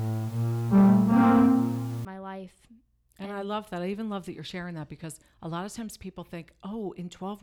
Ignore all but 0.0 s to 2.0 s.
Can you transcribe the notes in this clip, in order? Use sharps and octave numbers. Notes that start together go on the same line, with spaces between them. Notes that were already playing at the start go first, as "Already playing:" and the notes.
Already playing: A2
A#2
A#2 G3 A3
A2 A#3 C4
A#2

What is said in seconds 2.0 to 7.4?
my life. And I love that. I even love that you're sharing that because a lot of times people think, "Oh, in 12